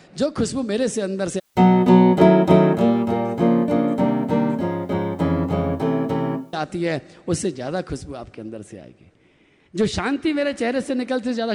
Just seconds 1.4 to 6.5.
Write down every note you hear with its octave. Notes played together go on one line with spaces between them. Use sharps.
B2 F#3 B3
B2 F#3 B3
D#3 F#3 A3 C#4 E4
D#3 F#3 A3 C#4 E4
A#2 G3 A#3
A#2 G3 A#3
C#3 F3 A#3 D4
C#3 F3 A#3 D4
C3 D#3 G3 A#3 D4
C3 D#3 G3 A#3 D4
G#2 F3 G#3 C#4
G#2 F3 G#3 C#4
F2 C#3 E3 G#3 C#4
F2 C#3 E3 G#3 C#4
C3 E3 A3 C#4
C3 E3 A3 C#4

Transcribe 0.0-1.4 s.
जो खुशबू मेरे से अंदर से